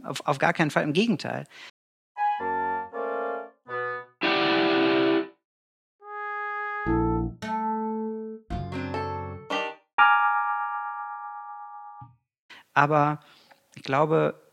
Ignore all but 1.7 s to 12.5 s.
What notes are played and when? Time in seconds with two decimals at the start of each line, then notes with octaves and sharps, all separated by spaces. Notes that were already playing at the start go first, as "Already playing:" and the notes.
2.17 G#5 B5
2.39 F#2 A#3 A5
2.93 A3 A#3 C#4 C5 D5 F5
3.68 B2 B3
4.23 E4 G4 D5 F#5 G5
6.02 G#4
6.86 A#1 E4 A4
7.42 A3
8.50 F#2 C#3 F4
8.72 F#3 C4 D4
8.94 A4
9.50 D#3 D4 G4
9.98 G#5 A#5 D6 F6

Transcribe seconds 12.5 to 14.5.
Aber ich glaube,